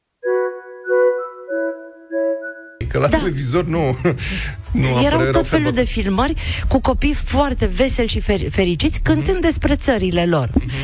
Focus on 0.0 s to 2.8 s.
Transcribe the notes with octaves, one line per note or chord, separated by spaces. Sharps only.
F#4 B4 G#6
F#4 B4 F#6
E6
E4 C#5 F#6
E4 C#5 G#6
F#6